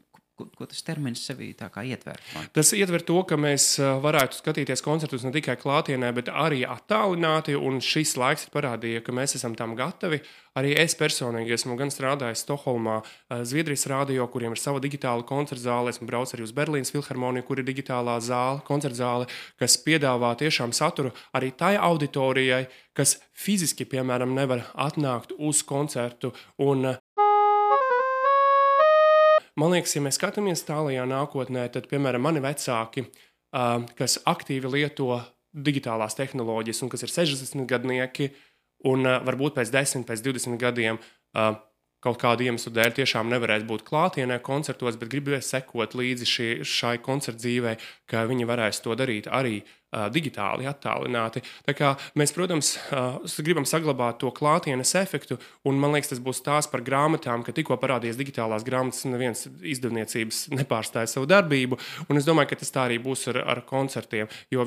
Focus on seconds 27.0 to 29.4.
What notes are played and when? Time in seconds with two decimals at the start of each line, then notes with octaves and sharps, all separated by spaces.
27.18 G#4
27.70 C#5
27.80 C5
27.90 B4
27.99 C5
28.24 C#5
28.79 D#5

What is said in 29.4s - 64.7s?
man liekas, ja mēs skatāmies tālākajā nākotnē, tad, piemēram, mani vecāki, kas aktīvi lieto digitālās tehnoloģijas un kas ir 60 gadnieki, un varbūt pēc 10, pēc 20 gadiem kaut kādu iemeslu dēļ tiešām nevarēs būt klātienē koncertos, bet gribēs sekot līdzi šī, šai koncerta dzīvei, ka viņi varēs to darīt arī uh, digitāli, attālināti. Tā kā mēs, protams, uh, gribam saglabāt to klātienes efektu, un man liekas, tas būs tās par grāmatām, ka tikko parādījās digitālās grāmatas, neviens izdevniecības nepārstāja savu darbību, un es domāju, ka tas tā arī būs ar, ar koncertiem, jo